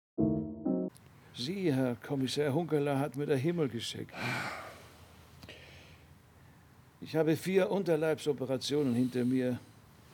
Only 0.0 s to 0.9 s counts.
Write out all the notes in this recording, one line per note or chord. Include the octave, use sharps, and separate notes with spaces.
D#2 D#3 A3 E4
F#3 C4 D#4